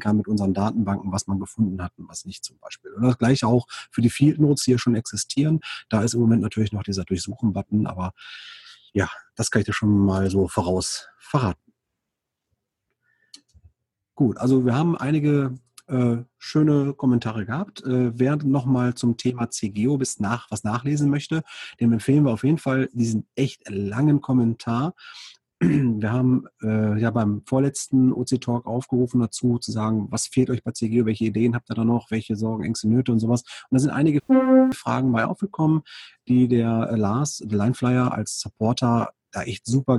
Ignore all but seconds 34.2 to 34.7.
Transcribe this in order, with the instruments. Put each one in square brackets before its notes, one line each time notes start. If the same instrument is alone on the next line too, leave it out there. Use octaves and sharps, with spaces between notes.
[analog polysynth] C4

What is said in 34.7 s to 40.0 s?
Fragen bei aufgekommen, die der äh, Lars, der Lineflyer als Supporter da echt super